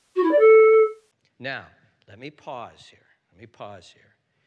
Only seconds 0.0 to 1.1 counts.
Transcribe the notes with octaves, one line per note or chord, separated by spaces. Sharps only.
F#4
E4
D5
A4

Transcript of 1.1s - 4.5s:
Now, let me pause here. Let me pause here.